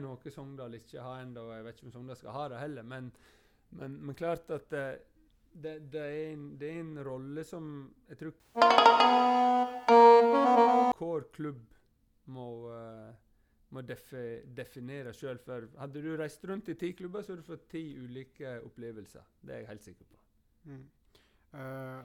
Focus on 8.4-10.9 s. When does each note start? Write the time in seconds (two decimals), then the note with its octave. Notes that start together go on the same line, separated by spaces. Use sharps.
8.56 A#3
8.62 F4
8.70 F#4
8.78 G#4
8.86 A#4
9.00 B3 G#4
9.88 A#3 A#4
10.33 C#4
10.44 B3
10.56 A#3
10.66 B3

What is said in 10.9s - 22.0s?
hver klubb må, eh, må defi, definere sjøl. For hadde du reist rundt i ti klubber, så hadde du fått ti ulike opplevelser. Det er jeg helt sikker på. Mm. Uh,